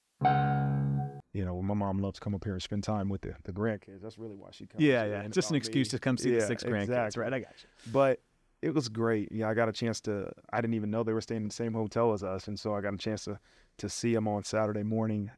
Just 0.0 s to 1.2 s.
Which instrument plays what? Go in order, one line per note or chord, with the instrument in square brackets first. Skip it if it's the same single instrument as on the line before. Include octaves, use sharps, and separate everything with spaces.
[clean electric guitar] C#2 F#5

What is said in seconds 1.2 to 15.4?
You know, my mom loves to come up here and spend time with the, the grandkids. That's really why she comes. Yeah, yeah. learn Just an excuse me. to come see the Yeah, six grandkids, exactly. right? I got you. But it was great. Yeah, I got a chance to. I didn't even know they were staying in the same hotel as us, and so I got a chance to to see them on Saturday morning.